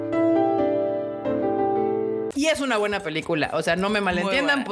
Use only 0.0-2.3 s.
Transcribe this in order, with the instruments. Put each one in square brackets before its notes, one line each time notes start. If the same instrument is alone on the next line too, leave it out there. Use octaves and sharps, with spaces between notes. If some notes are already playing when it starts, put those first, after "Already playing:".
Already playing: [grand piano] A2 A3 D4
E4 E5
G4 G5
D4 D5
A2 A3 C4 D4 C5
G4
G4
A3 A4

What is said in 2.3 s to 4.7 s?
Y es una buena película. O sea, no me malentiendan.